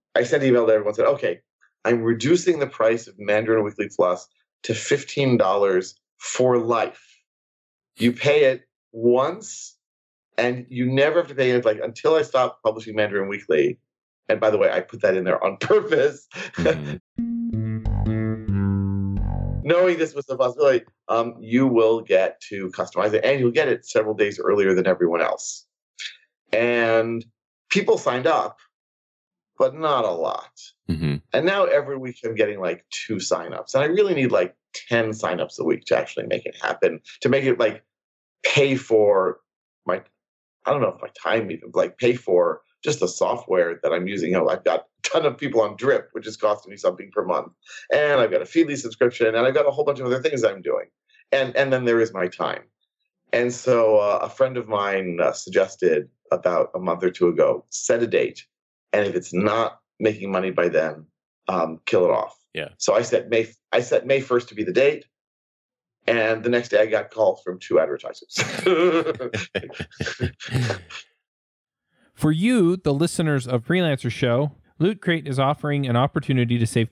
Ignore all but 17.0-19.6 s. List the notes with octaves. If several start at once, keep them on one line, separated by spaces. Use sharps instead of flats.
A#3
A2
G1
A2
G2
F#1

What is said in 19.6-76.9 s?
knowing this was a possibility. Um, you will get to customize it, and you'll get it several days earlier than everyone else. And people signed up, but not a lot. Mhm. And now every week I'm getting like two signups, and I really need like ten signups a week to actually make it happen. To make it like pay for my, I don't know if my time even like pay for just the software that I'm using. You know, I've got a ton of people on Drip, which is costing me something per month, and I've got a Feedly subscription, and I've got a whole bunch of other things I'm doing, and and then there is my time. And so uh, a friend of mine uh, suggested about a month or two ago, set a date, and if it's not making money by then, um, kill it off. Yeah. So I set May. I set May first to be the date, and the next day I got calls from two advertisers. For you, the listeners of Freelancer Show, Loot Crate is offering an opportunity to save